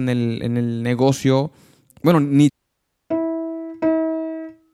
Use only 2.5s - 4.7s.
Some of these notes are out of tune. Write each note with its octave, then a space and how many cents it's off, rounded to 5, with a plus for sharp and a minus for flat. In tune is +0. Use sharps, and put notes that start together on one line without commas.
E4 -15
E4 -45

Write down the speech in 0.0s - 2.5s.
en el, en el negocio, bueno, ni